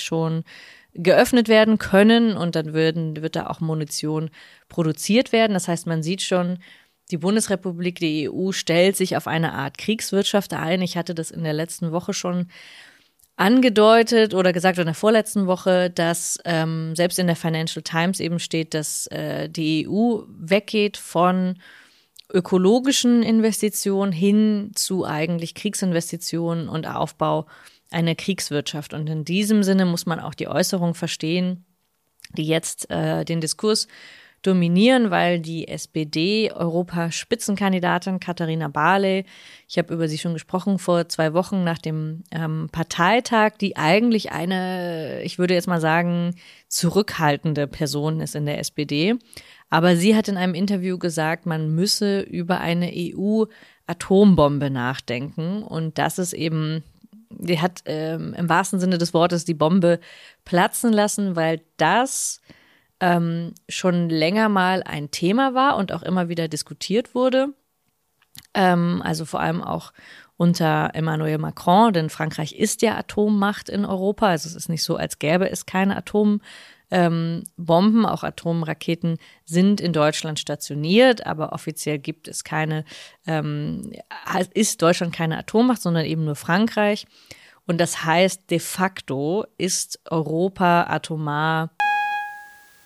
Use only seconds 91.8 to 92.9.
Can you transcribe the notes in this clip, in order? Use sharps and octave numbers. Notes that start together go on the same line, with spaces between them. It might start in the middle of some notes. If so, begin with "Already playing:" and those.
Already playing: G#5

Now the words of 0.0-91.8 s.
schon geöffnet werden können und dann würden, wird da auch Munition produziert werden. Das heißt, man sieht schon, die Bundesrepublik, die EU stellt sich auf eine Art Kriegswirtschaft ein. Ich hatte das in der letzten Woche schon angedeutet oder gesagt in der vorletzten Woche, dass ähm, selbst in der Financial Times eben steht, dass äh, die EU weggeht von ökologischen Investitionen hin zu eigentlich Kriegsinvestitionen und Aufbau einer Kriegswirtschaft. Und in diesem Sinne muss man auch die Äußerung verstehen, die jetzt äh, den Diskurs dominieren, weil die SPD-Europaspitzenkandidatin Katharina Barley, ich habe über sie schon gesprochen vor zwei Wochen nach dem ähm, Parteitag, die eigentlich eine, ich würde jetzt mal sagen, zurückhaltende Person ist in der SPD. Aber sie hat in einem Interview gesagt, man müsse über eine EU-Atombombe nachdenken. Und das ist eben die hat ähm, im wahrsten Sinne des Wortes die Bombe platzen lassen, weil das ähm, schon länger mal ein Thema war und auch immer wieder diskutiert wurde. Ähm, also vor allem auch unter Emmanuel Macron, denn Frankreich ist ja Atommacht in Europa. Also es ist nicht so, als gäbe es keine Atombomben. Ähm, auch Atomraketen sind in Deutschland stationiert, aber offiziell gibt es keine, ähm, ist Deutschland keine Atommacht, sondern eben nur Frankreich. Und das heißt, de facto ist Europa atomar